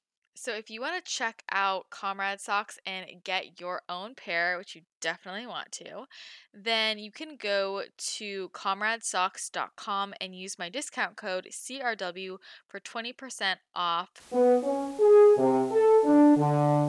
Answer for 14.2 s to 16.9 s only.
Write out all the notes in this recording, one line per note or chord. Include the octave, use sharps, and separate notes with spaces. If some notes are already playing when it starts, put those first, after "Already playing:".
B3
C#4
G#4
C3
A4
D4
D3